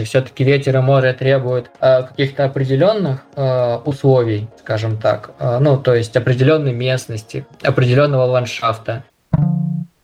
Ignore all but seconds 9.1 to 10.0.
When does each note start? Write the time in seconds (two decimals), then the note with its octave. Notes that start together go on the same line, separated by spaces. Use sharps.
9.33 D#3
9.38 D3
9.42 F3